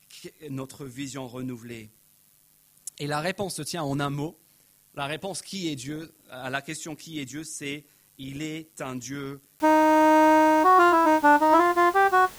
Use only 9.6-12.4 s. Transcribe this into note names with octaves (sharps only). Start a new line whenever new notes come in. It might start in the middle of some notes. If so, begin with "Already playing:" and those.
D#4
F#4
F4
E4
D#4
D4
D#4
E4
F4
F4
G4
F#4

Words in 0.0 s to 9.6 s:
notre vision renouvelée? Et la réponse se tient en un mot. La réponse qui est Dieu, à la question qui est Dieu, c'est il est un Dieu